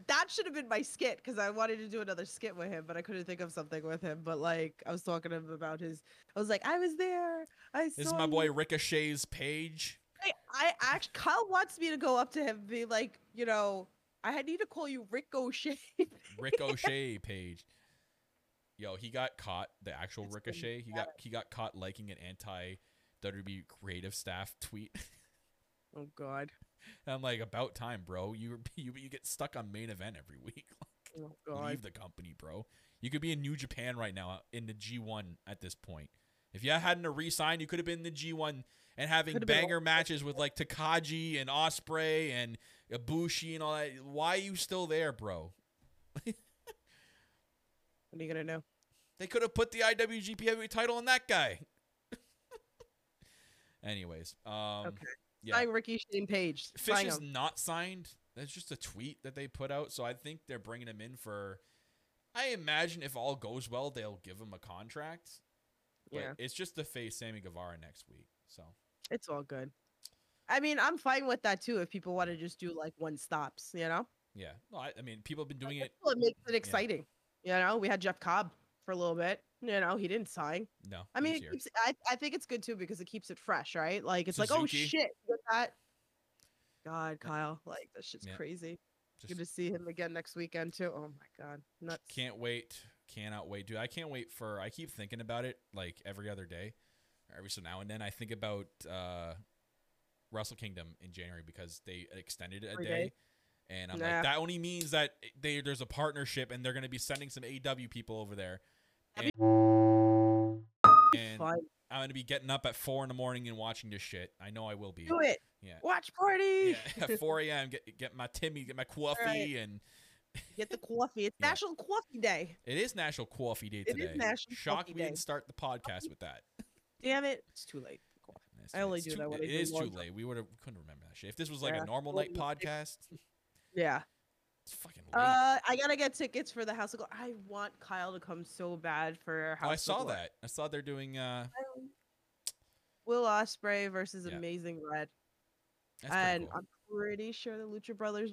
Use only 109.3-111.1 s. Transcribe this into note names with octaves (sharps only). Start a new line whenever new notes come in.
A2
D#6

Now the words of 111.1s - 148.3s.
and be fun. I'm going to be getting up at four in the morning and watching this shit. I know I will be. Do it. Yeah. Watch party. Yeah, at 4 a.m. Get get my Timmy, get my coffee, Right. and Get the coffee. It's Yeah. National Coffee Day. it is National Coffee Day today. It is. National Shocked Coffee we didn't Day. start the podcast with that. Damn it, it's too late. It's- I only do too- that when I It do is too late. We would have couldn't remember that shit. If this was like Yeah. a normal night podcast, Yeah. it's fucking late. Uh, I gotta get tickets for the House of Glory. I want Kyle to come so bad for House oh, I saw that. I saw they're doing. uh Will Ospreay versus Yeah. Amazing Red, That's and cool. I'm pretty sure the Lucha Brothers